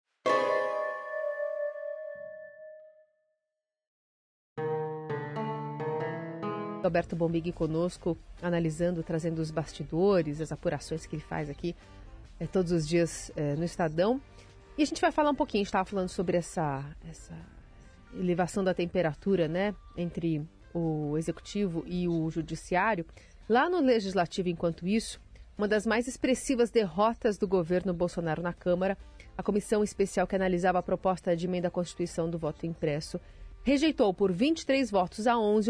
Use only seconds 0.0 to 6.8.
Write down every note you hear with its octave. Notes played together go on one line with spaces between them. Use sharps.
G#4 B4 C5 D5 D#5 C#6 A6
D#3
D3
A3
D#3
E3
G#3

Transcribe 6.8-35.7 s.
Alberto Bombig conosco, analisando, trazendo os bastidores, as apurações que ele faz aqui é, todos os dias é, no Estadão. E a gente vai falar um pouquinho, a gente estava falando sobre essa, essa elevação da temperatura, né, entre o executivo e o judiciário. Lá no legislativo, enquanto isso, uma das mais expressivas derrotas do governo Bolsonaro na Câmara, a comissão especial que analisava a proposta de emenda à Constituição do voto impresso rejeitou por 23 votos a 11